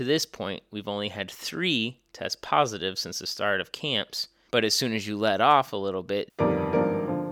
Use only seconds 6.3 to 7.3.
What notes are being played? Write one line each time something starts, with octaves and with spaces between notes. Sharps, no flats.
G1 F2 D#3 G3 A#4 D5
G#1 G2 F3 A#4 D5
D3 F3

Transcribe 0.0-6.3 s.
this point. We've only had three test positive since the start of camps. But as soon as you let off a little bit,